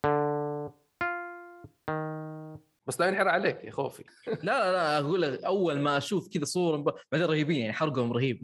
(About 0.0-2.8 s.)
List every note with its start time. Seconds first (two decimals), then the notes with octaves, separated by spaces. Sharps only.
0.04 D3
1.01 F4
1.88 D#3